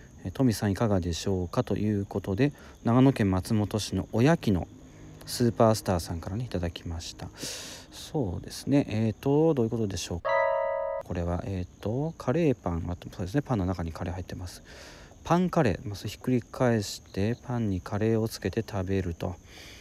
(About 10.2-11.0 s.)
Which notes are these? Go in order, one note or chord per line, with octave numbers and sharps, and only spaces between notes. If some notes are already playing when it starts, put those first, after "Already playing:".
C#5 D#5 E5 A#5 B5 B6